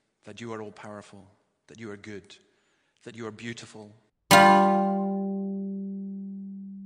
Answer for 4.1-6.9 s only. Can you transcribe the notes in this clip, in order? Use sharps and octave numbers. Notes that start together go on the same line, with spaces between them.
G3 F4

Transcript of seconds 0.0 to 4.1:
that you are all powerful, that you are good, that you are beautiful,